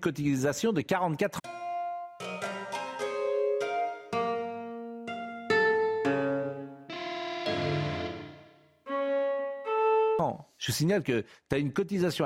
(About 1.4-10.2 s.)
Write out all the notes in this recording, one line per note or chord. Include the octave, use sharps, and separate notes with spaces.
F4
F#3 A#4 D#5
G3 F5 A#5
C4 G#5 A#5
G#4 C5 C#5
D#4 A#4 F5
A#3
F5
A4
C#3
E4 F4
F2 G#2 D3 D#5
C#4
A4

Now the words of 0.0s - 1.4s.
cotisation de 44